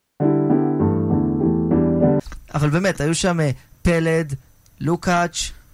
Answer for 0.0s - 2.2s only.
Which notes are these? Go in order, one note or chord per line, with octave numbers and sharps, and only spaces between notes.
D3 G3 E4
D3 B3 E4 G4
G2 E3 A3
E2 D3 A3 E4
E2 E3 A3 G4
E2 E3 G3 D4
D3 G3 B3 D4